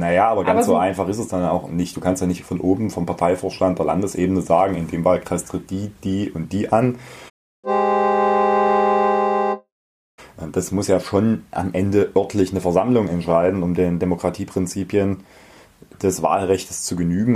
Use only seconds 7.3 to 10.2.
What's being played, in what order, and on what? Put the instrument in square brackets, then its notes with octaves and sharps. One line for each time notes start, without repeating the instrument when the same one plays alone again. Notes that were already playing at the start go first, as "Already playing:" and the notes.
[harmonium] G#3 G4 C5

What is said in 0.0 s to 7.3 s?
Naja, aber ganz aber so, so einfach ist es dann auch nicht. Du kannst ja nicht von oben vom Parteivorstand der Landesebene sagen, in dem Wahlkreis tritt die, die und die an.